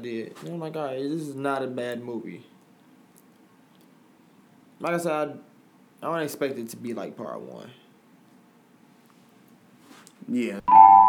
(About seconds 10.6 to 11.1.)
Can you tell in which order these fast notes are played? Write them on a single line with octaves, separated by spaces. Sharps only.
B5 A5 G5